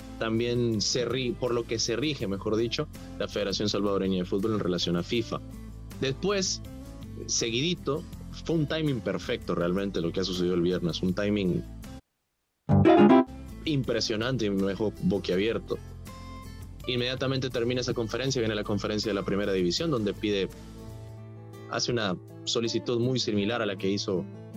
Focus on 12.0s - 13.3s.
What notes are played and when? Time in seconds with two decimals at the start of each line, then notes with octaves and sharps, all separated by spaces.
12.69 D2 G2
12.85 E4 F#4 B4 D#5 F5
12.97 G#3 A#3 D4 F4 G#4
13.09 C4 E4 F4 G4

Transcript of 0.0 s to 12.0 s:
también se rige, por lo que se rige, mejor dicho, la Federación Salvadoreña de Fútbol en relación a FIFA. Después, seguidito, fue un timing perfecto realmente lo que ha sucedido el viernes, un timing